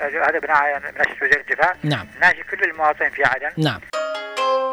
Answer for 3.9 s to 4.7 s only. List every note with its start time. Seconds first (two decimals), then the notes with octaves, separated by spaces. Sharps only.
3.93 C#4 D#5
4.14 G#4
4.37 C4 C5